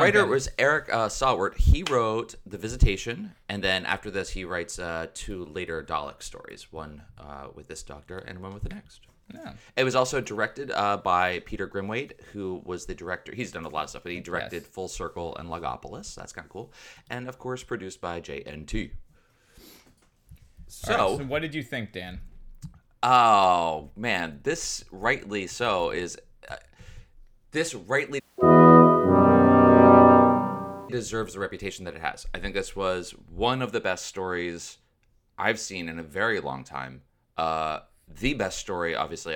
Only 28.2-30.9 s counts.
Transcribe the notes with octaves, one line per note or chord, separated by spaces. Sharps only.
E2 F#4 B4 D#5 E5
F#2 B2 D#3 G3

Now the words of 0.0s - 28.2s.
writer in. was Eric uh, Saward. He wrote The Visitation, and then after this, he writes uh, two later Dalek stories. One uh, with this Doctor, and one with the next. Yeah. It was also directed uh, by Peter Grimwade, who was the director. He's done a lot of stuff, but he directed Yes. Full Circle and Logopolis. That's kind of cool. And of course, produced by JNT. So, right, so what did you think, Dan? Oh man, this rightly so is. Uh, this rightly